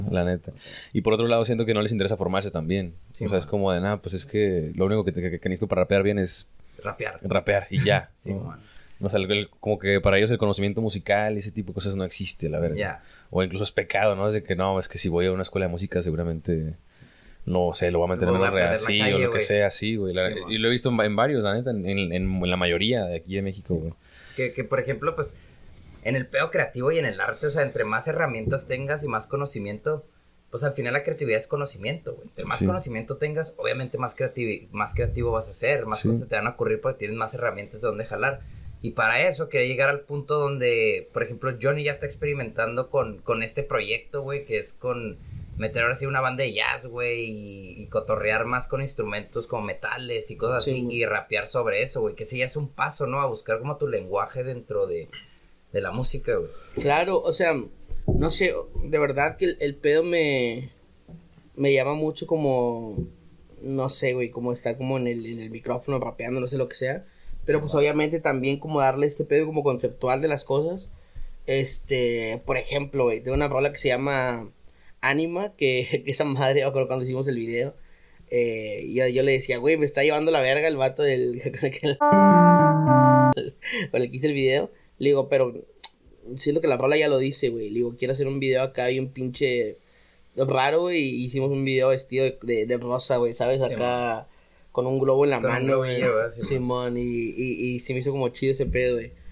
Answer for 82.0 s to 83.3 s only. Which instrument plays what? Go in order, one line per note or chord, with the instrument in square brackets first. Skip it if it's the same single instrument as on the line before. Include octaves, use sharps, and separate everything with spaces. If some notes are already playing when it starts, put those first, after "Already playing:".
Already playing: [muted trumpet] D4
[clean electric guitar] G3
F3
D#3
[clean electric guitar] C3 [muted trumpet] D4